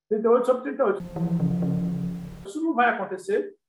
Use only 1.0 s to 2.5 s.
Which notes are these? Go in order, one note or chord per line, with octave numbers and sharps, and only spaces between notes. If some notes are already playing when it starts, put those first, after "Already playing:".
Already playing: F3
E3
C#3
C#3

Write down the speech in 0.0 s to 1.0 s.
38 sobre 38.